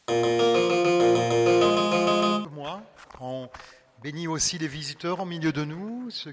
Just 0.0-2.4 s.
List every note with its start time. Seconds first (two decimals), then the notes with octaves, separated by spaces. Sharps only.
0.08 A#2
0.24 A#2
0.39 A#3
0.55 F3
0.70 F3
0.85 F3
1.00 A#2
1.15 A#2
1.31 A#2
1.46 F3
1.61 G#3
1.77 G#3
1.92 F3
2.07 G#3
2.23 G#3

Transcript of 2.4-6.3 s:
mois. On bénit aussi les visiteurs au milieu de nous, ceux